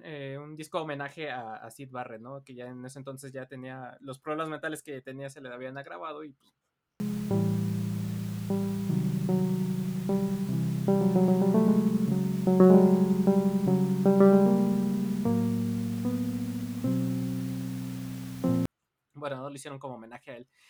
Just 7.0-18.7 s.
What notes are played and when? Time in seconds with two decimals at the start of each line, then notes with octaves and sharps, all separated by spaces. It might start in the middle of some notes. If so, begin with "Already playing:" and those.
Already playing: C3 F3 G#3
7.31 A2 E3 G3
8.50 G3
8.89 C3 D#3 F#3
9.29 F#3
10.09 G3
10.49 C3 E3
10.88 G3
11.01 F#3
11.16 F#3
11.28 F#3
11.42 G3
11.54 A3
11.68 G#3
12.08 C#3 F#3
12.47 F#3
12.60 F#3
12.70 G#3
12.74 G3
13.27 G3
13.66 C#3 F#3
14.06 G3
14.20 G3
14.33 G#3
14.46 A#3
15.26 A2 F#3 A#3
16.05 B3
16.84 B2 F#3 C4
18.44 A#2 F3 C4